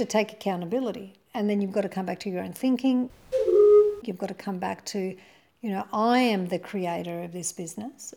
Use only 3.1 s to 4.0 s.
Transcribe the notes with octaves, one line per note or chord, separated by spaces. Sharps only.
C5
A4
F#4
G#4